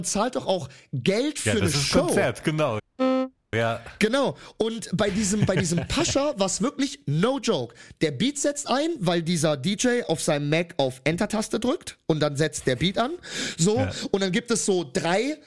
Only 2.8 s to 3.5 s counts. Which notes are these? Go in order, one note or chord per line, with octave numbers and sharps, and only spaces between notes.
C4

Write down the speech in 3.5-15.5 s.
ja. Genau. Und bei diesem, bei diesem Pascha war es wirklich no joke. Der Beat setzt ein, weil dieser DJ auf seinem Mac auf Enter-Taste drückt und dann setzt der Beat an. So. Ja. Und dann gibt es so drei